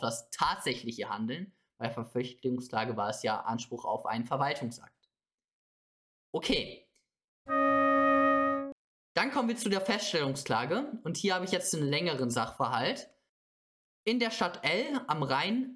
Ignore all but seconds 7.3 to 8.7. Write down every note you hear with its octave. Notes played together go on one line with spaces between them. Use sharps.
C#4 D#5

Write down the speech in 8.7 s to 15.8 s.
dann kommen wir zu der Feststellungsklage. Und hier habe ich jetzt einen längeren Sachverhalt. In der Stadt L am Rhein